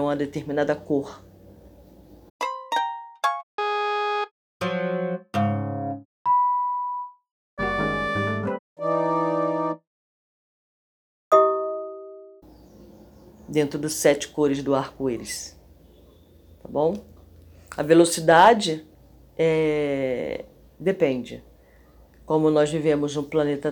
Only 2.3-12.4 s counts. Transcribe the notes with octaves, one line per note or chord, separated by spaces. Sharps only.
C5 B5
G5 A#5
F5 G#5 C#6
G#4
F3 F#3
G#2 C#3
B5
F#1 G3 A#3 F#4 D5
D#3 G#3 C#4
G#2 G3
A3
G3 C4 B4
E3 D#4 D5
E4 G4 D#5 D#6